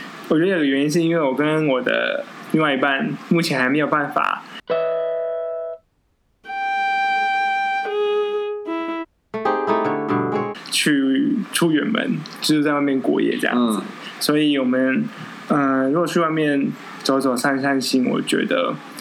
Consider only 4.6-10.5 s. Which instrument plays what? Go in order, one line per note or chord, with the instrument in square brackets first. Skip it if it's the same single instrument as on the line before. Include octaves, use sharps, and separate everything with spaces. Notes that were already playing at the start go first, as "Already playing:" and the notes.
[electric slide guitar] B4 C#5 D#5 E5
[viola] G5
G#4
E4
[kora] A3
C4 D#4 G4 G#4
A3 D#4 E4
D3 C#5
G2 B2 D3
G#3 C4 C#5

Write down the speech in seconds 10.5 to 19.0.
去出远门，就是在外面过夜这样子，嗯、所以我们嗯、呃，如果去外面走走散散心，我觉得。